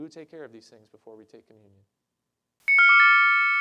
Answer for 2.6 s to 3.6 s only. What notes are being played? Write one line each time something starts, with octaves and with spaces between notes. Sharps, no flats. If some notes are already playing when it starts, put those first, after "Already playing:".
C#7
F6
D6
A6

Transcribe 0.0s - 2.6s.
would take care of these things before we take communion.